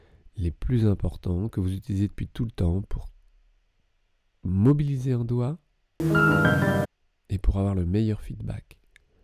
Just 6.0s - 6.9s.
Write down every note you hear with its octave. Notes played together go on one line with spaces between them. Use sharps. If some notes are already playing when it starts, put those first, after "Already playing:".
Already playing: D#2 E3
G#3 F6
E6
G2 F6
F#1 G6
G3 A6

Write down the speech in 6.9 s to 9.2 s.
et pour avoir le meilleur feedback.